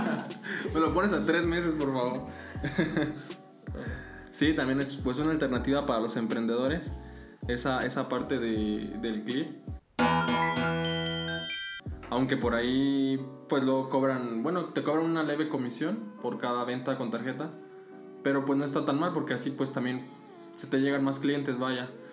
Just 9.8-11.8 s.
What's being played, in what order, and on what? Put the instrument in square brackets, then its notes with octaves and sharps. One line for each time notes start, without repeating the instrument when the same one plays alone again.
[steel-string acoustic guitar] E2 E3 [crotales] F6
[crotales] F6
[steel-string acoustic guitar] E2 E3
[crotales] B6
[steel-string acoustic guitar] E2 E3
[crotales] F6
G7
G7
G6
D7